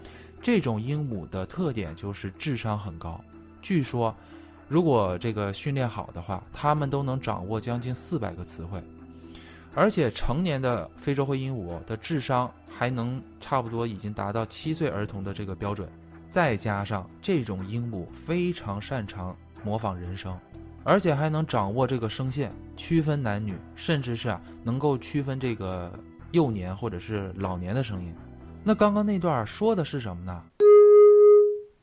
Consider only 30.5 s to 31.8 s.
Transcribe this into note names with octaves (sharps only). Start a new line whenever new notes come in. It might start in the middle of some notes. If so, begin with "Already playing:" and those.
G#4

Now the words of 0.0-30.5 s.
这种鹦鹉的特点就是智商很高，据说，如果这个训练好的话，它们都能掌握将近四百个词汇。而且成年的非洲灰鹦鹉的智商还能差不多已经达到七岁儿童的这个标准，再加上这种鹦鹉非常擅长模仿人声。而且还能掌握这个声线，区分男女，甚至是啊，能够区分这个幼年或者是老年的声音。那刚刚那段说的是什么呢？